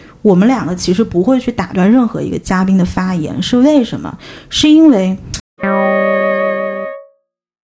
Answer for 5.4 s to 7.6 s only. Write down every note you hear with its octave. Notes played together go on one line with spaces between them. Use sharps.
G3 C#5 D#5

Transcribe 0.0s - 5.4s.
我们两个其实不会去打断任何一个嘉宾的发言，是为什么？是因为，